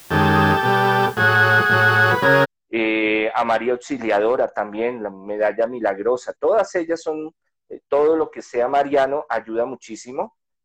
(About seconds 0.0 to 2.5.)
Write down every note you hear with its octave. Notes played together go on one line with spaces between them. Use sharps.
F#2 D#3 G#3 G4 A4
B2 G3
A2 F#3 F#4 G#4
A2 F#3
B4
C#3 F#3 G#4 A#4